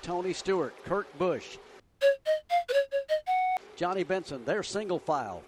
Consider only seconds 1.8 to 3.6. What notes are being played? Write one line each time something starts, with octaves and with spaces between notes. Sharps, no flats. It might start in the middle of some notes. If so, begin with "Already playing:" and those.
C#5
D#5
F5
B4
C#5
C#5
D#5
F#5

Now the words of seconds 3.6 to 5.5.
Johnny Benson, they're single file.